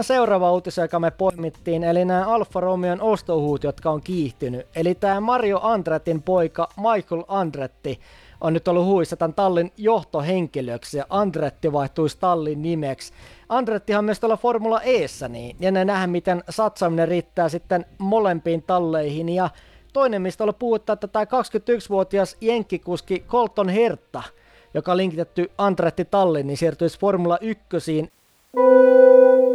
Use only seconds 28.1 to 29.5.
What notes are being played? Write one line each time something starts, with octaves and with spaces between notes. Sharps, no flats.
C4 B4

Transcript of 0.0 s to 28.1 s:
seuraavaan uutiseen, joka me poimittiin, eli nämä Alfa Romeon ostohuut, jotka on kiihtynyt. Eli tämä Mario Andrettin poika Michael Andretti on nyt ollut huissa tämän tallin johtohenkilöksi ja Andretti vaihtuisi tallin nimeksi. Andrettihan myös tuolla Formula Eessä, niin ja ne nähdään miten satsaaminen riittää sitten molempiin talleihin ja toinen, mistä on puhuttu, että tämä 21-vuotias jenkkikuski Colton Herta– joka on linkitetty Andretti Tallin, niin siirtyisi Formula 1,